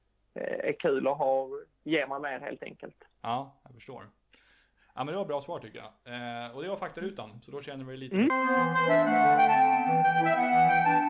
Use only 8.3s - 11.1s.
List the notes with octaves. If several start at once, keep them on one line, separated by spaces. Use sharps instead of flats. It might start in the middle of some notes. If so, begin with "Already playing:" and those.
Already playing: C4 C5
B3
E3
E3 C5
D4 E5
A3 F#5
D3
D3 G5
A5
C4
G5
B3
E3
E3 G5
G5
E4 E5
B3 F#5
E3
E3 G5
D4 A5